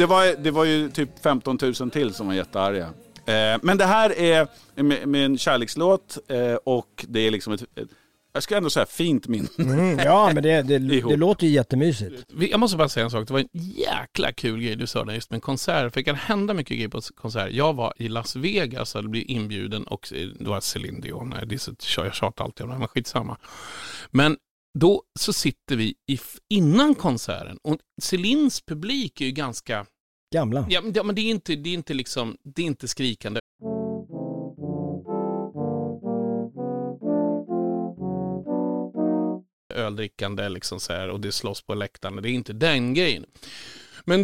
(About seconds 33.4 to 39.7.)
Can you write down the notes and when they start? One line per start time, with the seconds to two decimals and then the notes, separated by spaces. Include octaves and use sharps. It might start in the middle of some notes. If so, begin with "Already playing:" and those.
33.62 F#2 C#3 F#3 A3
34.09 C#3 E3 A3 C4 D#4
34.58 F#2 D3 F3
35.07 E3 G3 C4 F4 A4
35.55 G2 D3 F3 A#3
36.04 A#2 G3 A#3
36.52 C#3 F#3 B3
37.01 F3 A3 D4
37.49 F3 A3 C4 F4
37.97 E2 C#3 F#3
38.47 F#3 B3 D4
38.95 F#3 A#3 D#4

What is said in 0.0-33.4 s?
var, det var ju typ 15 000 till som var jättearga. Eh, men det här är med, med en kärlekslåt eh, och det är liksom ett, ett, jag ska ändå säga fint minne. Mm, ja men det, det, det låter ju jättemysigt. Jag måste bara säga en sak, det var en jäkla kul grej du sa där just med konserter. För det kan hända mycket grejer på konsert. Jag var i Las Vegas och blev inbjuden och det var Céline Dion. Nej, Det är så, jag tjatar alltid om det, men skitsamma. Men då så sitter vi i, innan konserten och Célines publik är ju ganska Gamla. Ja, men, det, är inte, det är inte liksom, det är inte skrikande